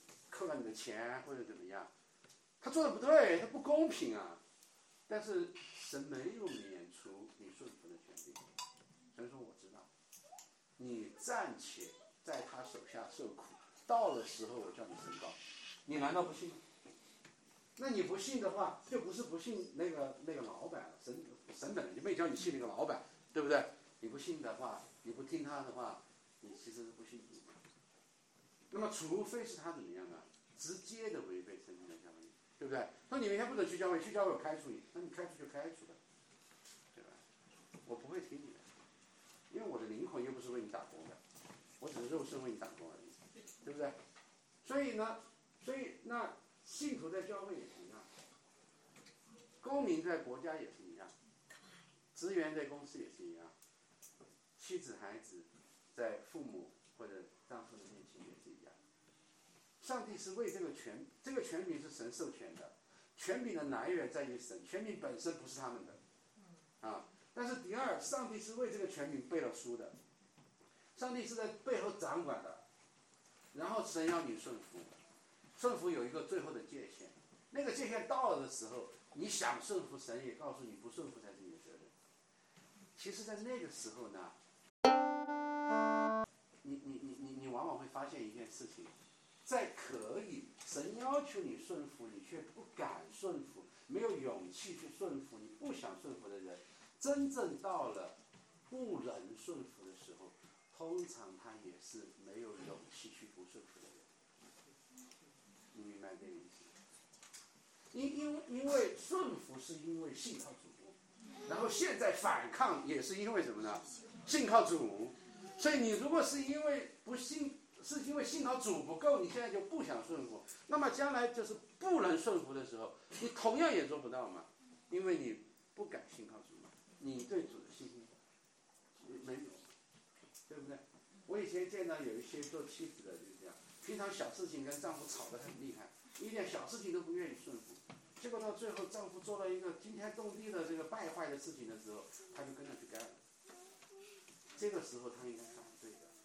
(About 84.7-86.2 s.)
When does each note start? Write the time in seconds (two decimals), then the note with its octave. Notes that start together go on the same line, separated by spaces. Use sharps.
84.85 C4 D4
85.27 D4
85.69 A3